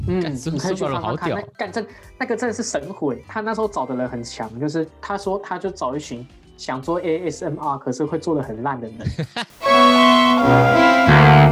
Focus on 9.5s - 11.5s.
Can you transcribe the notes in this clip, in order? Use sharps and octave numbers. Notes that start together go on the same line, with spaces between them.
B3 C#5 E5 C#6
C6
C#2 B2 F5
C4 E4
D2 A#3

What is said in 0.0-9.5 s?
嗯，你可以去苏巴鲁好看看看，屌那干真那个真的是神回，他那时候找的人很强，就是他说他就找一群 想做 ASMR 可是会做的很烂的人。